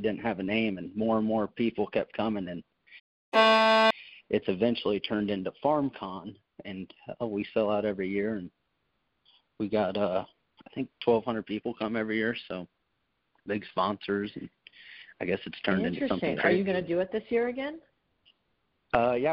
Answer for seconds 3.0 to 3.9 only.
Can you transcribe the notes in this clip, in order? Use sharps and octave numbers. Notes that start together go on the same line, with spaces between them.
A3